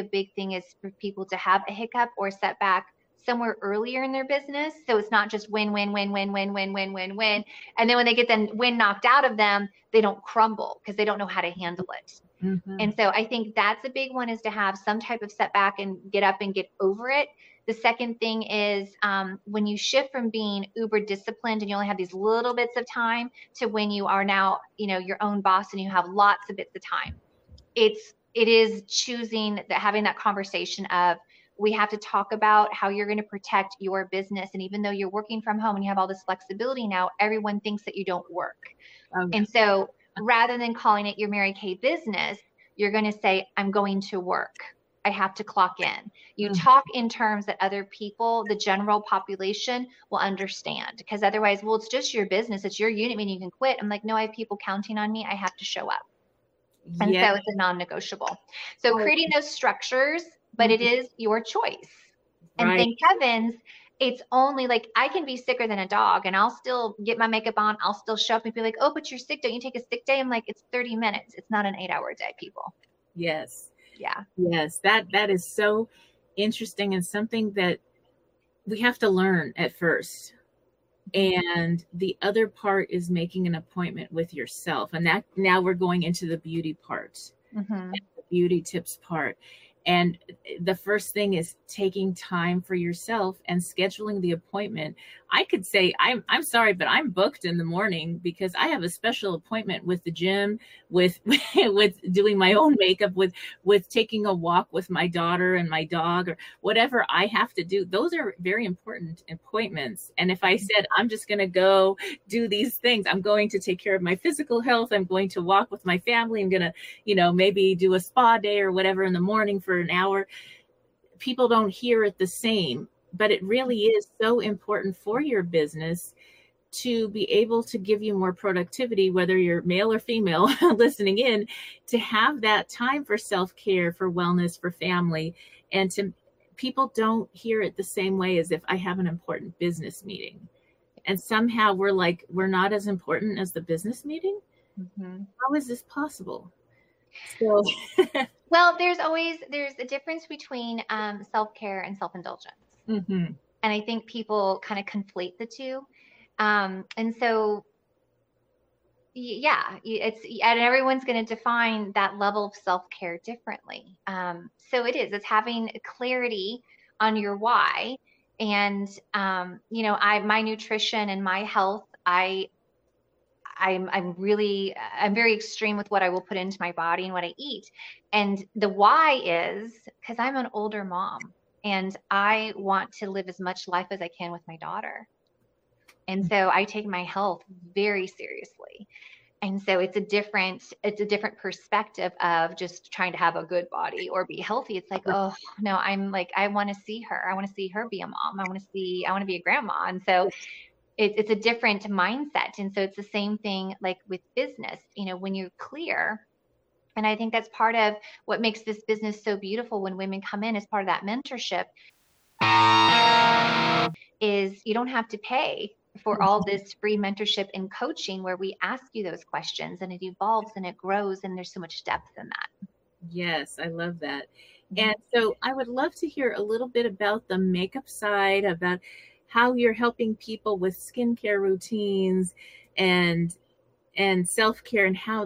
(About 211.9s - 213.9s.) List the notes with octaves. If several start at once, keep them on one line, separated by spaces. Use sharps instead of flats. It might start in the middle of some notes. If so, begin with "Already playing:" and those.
A2 A#5
E3 A#3